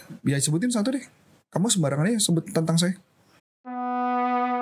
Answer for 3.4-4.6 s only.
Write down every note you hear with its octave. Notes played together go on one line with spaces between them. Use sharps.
B3